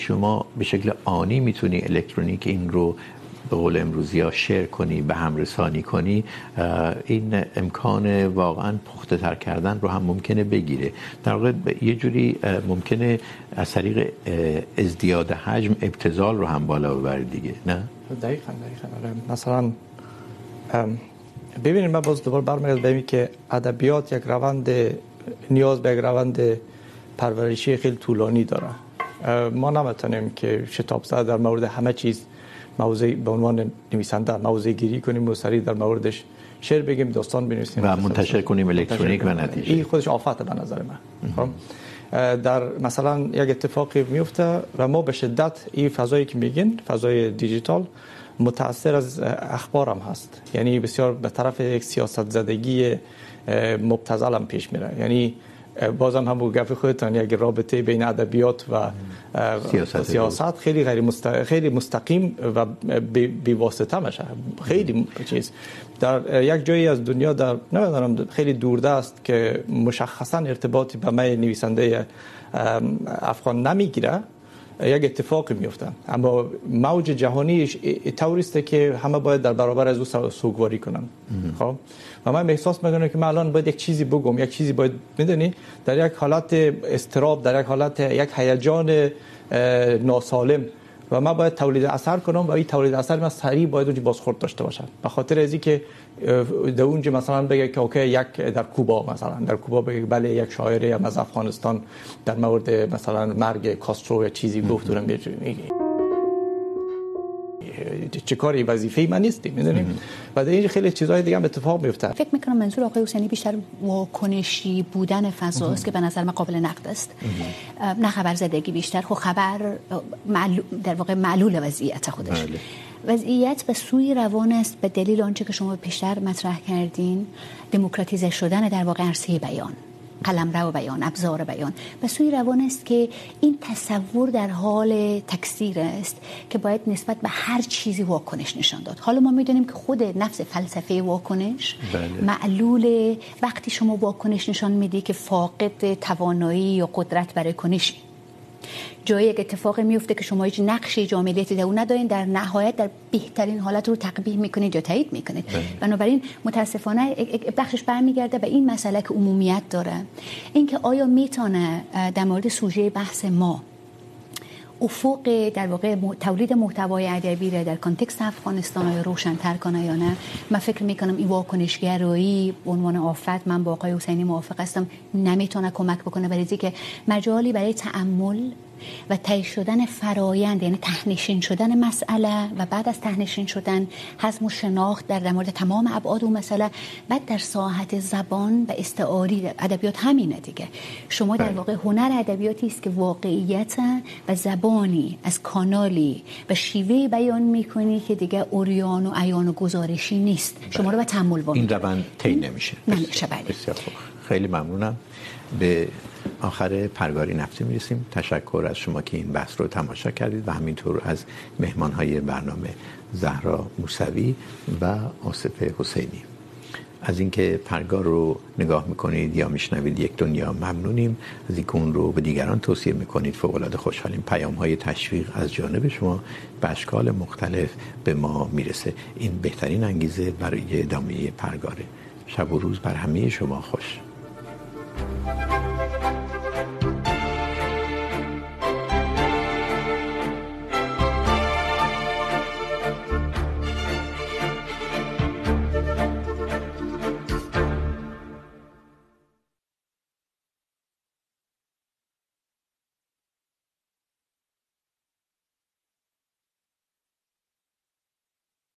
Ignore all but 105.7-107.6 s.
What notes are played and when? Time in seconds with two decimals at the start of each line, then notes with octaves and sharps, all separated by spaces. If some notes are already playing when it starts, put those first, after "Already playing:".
Already playing: F4 F#4
105.79 D#4
105.99 F#4
106.11 F4
106.24 F#4
106.76 F#4
107.15 F4